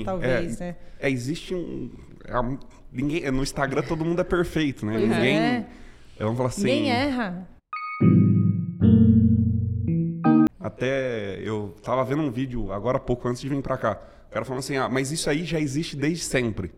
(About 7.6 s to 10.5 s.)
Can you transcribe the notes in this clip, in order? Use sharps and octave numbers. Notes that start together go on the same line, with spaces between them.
D#6 C#7
G#2 B2 D3 E3 F3 G3
G1 F#2 A#2 A3 A#3
E3
D3 A#3 D#4 G5 D#6